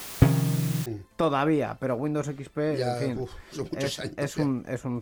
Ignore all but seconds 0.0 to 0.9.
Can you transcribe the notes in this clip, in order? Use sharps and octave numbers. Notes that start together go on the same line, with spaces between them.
C3 D#3 F3 C#4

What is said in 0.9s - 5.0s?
Mm. Todavía, pero Windows XP, Ya, en fin, uf, son es, años es un, es un